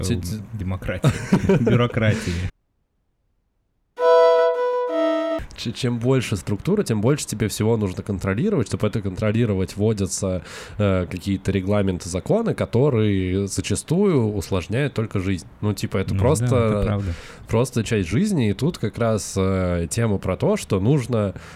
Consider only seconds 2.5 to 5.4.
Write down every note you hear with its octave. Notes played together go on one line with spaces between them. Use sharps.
B4 E5
B4
D#4 E5